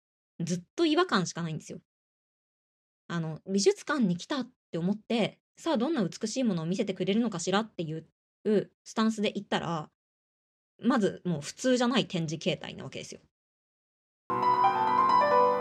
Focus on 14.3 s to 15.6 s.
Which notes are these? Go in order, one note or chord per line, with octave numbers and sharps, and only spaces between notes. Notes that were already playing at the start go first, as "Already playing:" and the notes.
Already playing: C2 B2 B3 B5 C6
B5
B5
G5
A5
B5
C6
B5
D5
B4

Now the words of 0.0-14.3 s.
ずっと違和感しかないんですよ。あの、美術館に来たって思って、さあどんな美しいものを見せてくれるのかしらっていうスタンスで行ったら、まずもう普通じゃない展示形態なわけですよ。